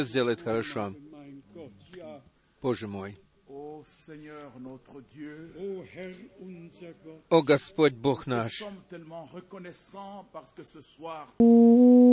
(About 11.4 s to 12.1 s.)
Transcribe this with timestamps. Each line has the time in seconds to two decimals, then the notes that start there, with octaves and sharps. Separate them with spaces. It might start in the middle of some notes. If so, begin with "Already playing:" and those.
Already playing: A#3
11.76 B3